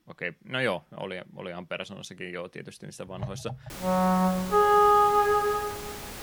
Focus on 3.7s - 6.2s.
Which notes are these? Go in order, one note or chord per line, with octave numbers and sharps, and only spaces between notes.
F#3
G#4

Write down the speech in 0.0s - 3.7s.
okei, okay, no joo, oli, olihan personassakin joo tietysti niissä vanhoissa